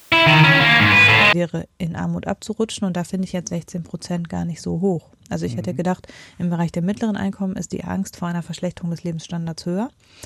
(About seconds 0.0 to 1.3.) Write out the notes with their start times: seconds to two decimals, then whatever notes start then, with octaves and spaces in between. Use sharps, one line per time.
0.12 E4
0.27 D#3
0.44 C#4
0.61 A#3
0.80 G#2
0.92 B4
1.08 A2
1.19 G#3